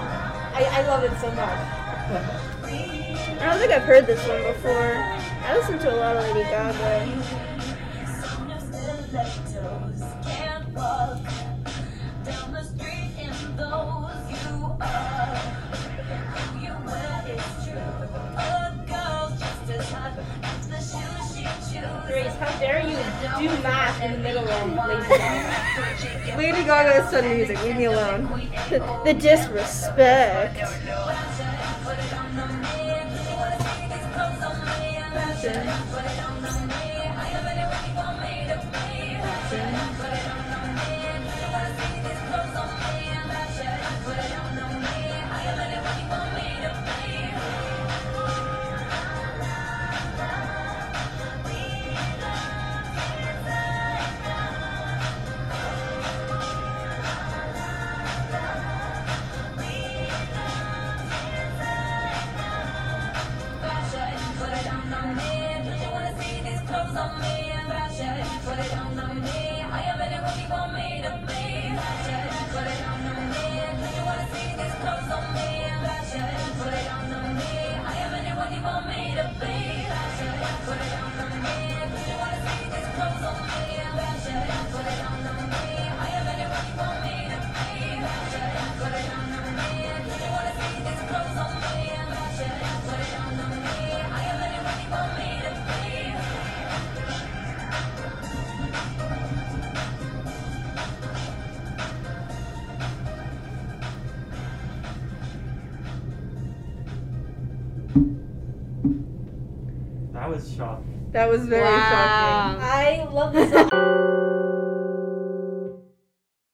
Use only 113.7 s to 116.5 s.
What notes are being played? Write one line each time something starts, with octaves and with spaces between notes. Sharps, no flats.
F#3 G4 C5 F#6